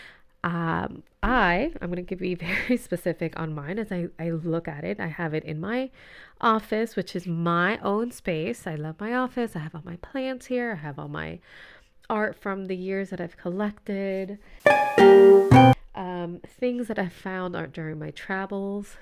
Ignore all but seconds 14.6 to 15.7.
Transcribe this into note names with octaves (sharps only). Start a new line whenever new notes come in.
D5 G#5
G3 A#3 G4 A#4
B2 B3 C4 G5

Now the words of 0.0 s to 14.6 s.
um, I, I'm going to give you very specific on mine as I, I look at it. I have it in my office, which is my own space. I love my office. I have all my plants here. I have all my art from the years that I've collected,